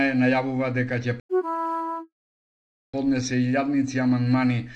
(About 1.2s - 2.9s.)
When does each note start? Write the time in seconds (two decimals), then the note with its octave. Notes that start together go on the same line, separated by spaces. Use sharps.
1.30 F#4
1.42 E4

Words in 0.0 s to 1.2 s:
е најавува дека ќе